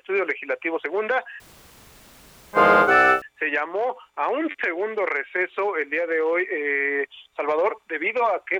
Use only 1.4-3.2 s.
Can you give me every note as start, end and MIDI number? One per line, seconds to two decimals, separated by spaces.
2.55 2.83 40
2.55 2.83 51
2.55 2.83 53
2.55 2.83 56
2.55 2.83 72
2.55 2.83 77
2.88 3.13 36
2.88 3.13 67
2.88 3.13 74
2.88 3.13 78
2.88 3.13 88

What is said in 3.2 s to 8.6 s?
se llamó a un segundo receso el día de hoy, eh, Salvador, debido a que